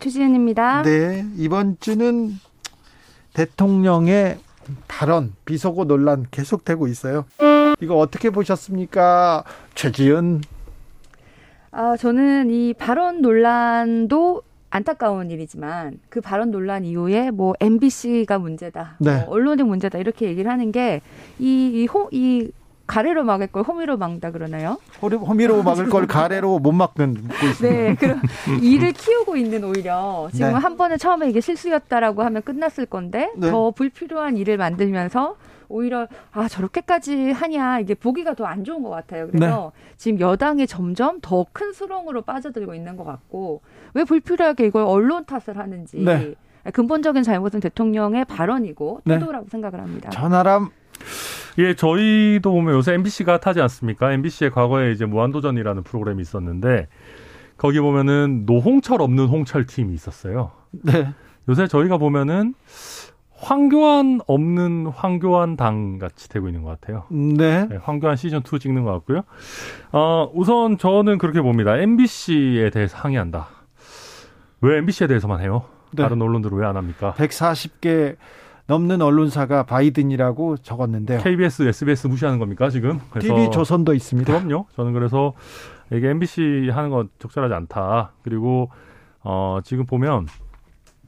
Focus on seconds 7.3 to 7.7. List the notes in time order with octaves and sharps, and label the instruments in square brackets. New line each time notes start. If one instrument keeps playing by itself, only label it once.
[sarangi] D4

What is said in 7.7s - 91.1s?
이거 어떻게 보셨습니까? 최지은 아, 저는 이 발언 논란도 안타까운 일이지만 그 발언 논란 이후에 뭐 MBC가 문제다, 네. 뭐 언론이 문제다 이렇게 얘기를 하는 게 이이 이 가래로 막을 걸 호미로 막다 그러나요? 호미로 막을 걸 가래로 못 막는 묻고 있습니다. 네, 그럼 일을 키우고 있는 오히려 지금 네. 한 번에 처음에 이게 실수였다라고 하면 끝났을 건데 네. 더 불필요한 일을 만들면서 오히려 아 저렇게까지 하냐 이게 보기가 더 안 좋은 것 같아요. 그래서 네. 지금 여당이 점점 더 큰 수렁으로 빠져들고 있는 것 같고 왜 불필요하게 이걸 언론 탓을 하는지 네. 근본적인 잘못은 대통령의 발언이고 네. 태도라고 네. 생각을 합니다. 전화람 예, 저희도 보면 요새 MBC가 타지 않습니까? MBC의 과거에 이제 무한도전이라는 프로그램이 있었는데 거기 보면은 노홍철 없는 홍철 팀이 있었어요. 네. 요새 저희가 보면은 황교안 없는 황교안 당 같이 되고 있는 것 같아요. 네. 네 황교안 시즌 2 찍는 것 같고요. 어, 우선 저는 그렇게 봅니다. MBC에 대해서 항의한다. 왜 MBC에 대해서만 해요? 네. 다른 언론들은 왜 안 합니까? 140개 넘는 언론사가 바이든이라고 적었는데요. KBS, SBS 무시하는 겁니까 지금? TV 조선도 있습니다. 그럼요. 저는 그래서 이게 MBC 하는 건 적절하지 않다. 그리고 어, 지금 보면